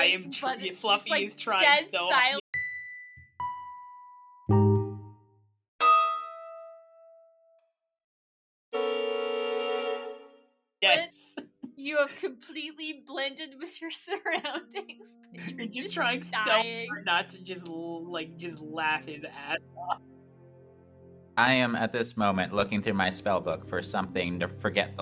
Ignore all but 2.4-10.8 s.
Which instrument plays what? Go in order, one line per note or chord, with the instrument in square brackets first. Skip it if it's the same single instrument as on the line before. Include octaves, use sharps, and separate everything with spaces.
[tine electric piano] B6
B5
G#2 G4 A#5
[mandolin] E5 D#6
[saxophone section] B3 C#4 A4 A#4